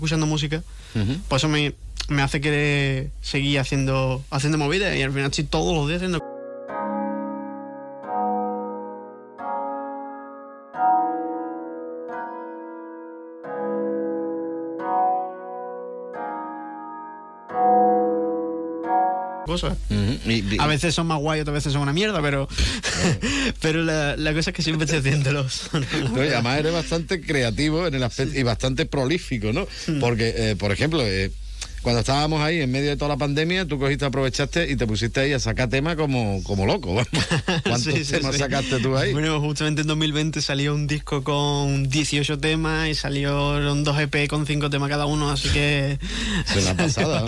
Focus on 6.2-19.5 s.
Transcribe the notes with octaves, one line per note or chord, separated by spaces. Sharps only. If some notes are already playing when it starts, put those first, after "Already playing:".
Already playing: B2 C#4 G#4
C#3 G#3 D#4
B2 G#3 D#4
A#3 C#4 G#4
E3 B3 D#4 A#4
A#3 E4 B4
C#3 E3 G#3
F#3 B3 F#4 B4
A#3 D#4 G#4
G#2 E3 B3 F#4
F#3 A#3 E4